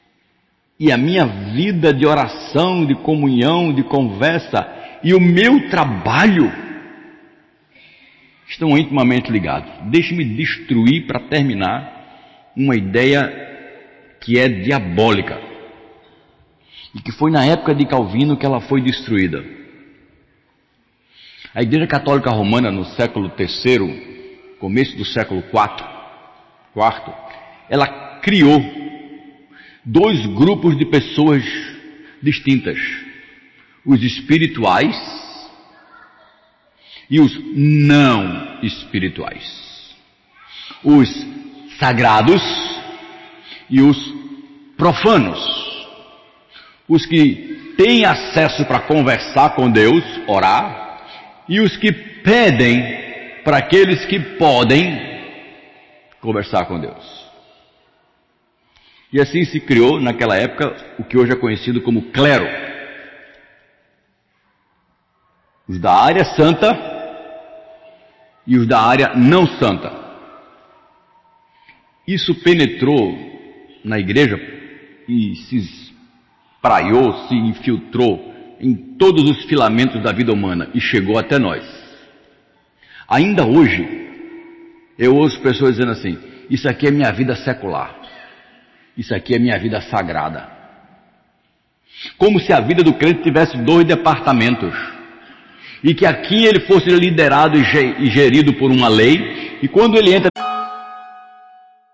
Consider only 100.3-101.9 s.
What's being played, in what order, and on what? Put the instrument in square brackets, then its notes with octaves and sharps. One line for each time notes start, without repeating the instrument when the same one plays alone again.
[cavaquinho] F#5 G#5 D#6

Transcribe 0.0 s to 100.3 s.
e a minha vida de oração, de comunhão, de conversa e o meu trabalho estão intimamente ligados. Deixe-me destruir para terminar uma ideia que é diabólica e que foi na época de Calvino que ela foi destruída. A Igreja Católica Romana no século III, começo do século IV, quarto, ela criou dois grupos de pessoas distintas: os espirituais e os não espirituais, os sagrados e os profanos, os que têm acesso para conversar com Deus, orar, e os que pedem para aqueles que podem conversar com Deus. E assim se criou naquela época o que hoje é conhecido como clero. Os da área santa e os da área não santa. Isso penetrou na igreja e se espraiou, se infiltrou em todos os filamentos da vida humana e chegou até nós. Ainda hoje, eu ouço pessoas dizendo assim: Isso aqui é minha vida secular. Isso aqui é minha vida sagrada. Como se a vida do crente tivesse dois departamentos. E que aqui ele fosse liderado e gerido por uma lei, e quando ele entra